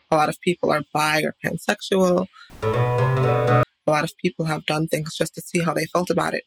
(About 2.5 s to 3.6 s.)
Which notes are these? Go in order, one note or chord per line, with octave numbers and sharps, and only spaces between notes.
A2
B2
C3
C3
B2 D3
B2 D3